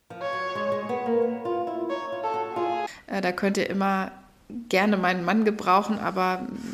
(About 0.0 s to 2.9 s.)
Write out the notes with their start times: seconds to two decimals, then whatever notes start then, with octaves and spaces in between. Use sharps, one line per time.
0.10 F3
0.22 C#5
0.33 F#3
0.55 G#3
0.72 G#3
0.89 B3
1.06 A#3
1.22 B3
1.45 F4
1.67 E4
1.90 D#4 C#5
2.12 F4
2.23 A4
2.34 F#4
2.56 F4 G#4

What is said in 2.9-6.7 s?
Äh, da könnt ihr immer gerne meinen Mann gebrauchen, aber